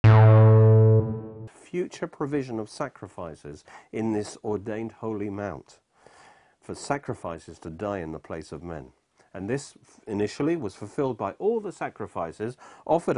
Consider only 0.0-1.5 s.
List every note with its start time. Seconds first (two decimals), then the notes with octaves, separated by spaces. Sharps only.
0.04 A2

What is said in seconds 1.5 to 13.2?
future provision of sacrifices in this ordained holy mount for sacrifices to die in the place of men. And this initially was fulfilled by all the sacrifices offered